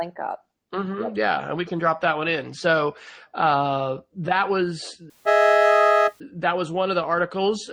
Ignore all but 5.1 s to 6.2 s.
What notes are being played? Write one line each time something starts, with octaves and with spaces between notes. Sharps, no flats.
G#4 D#5 E5